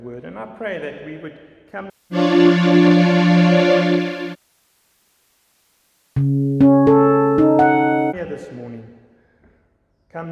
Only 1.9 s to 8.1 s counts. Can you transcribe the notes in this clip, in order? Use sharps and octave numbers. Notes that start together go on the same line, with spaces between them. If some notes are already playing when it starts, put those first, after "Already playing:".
F3 D4 F4 C#5 D5
C#3
C#4
A4
D#4
F#5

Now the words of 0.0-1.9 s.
word. And I pray that we would come